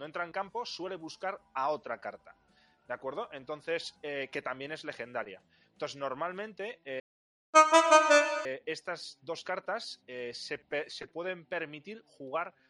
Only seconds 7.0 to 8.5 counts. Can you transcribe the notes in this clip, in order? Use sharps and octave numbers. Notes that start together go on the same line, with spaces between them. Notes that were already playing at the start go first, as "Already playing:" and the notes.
D#4
E4
D#4
D4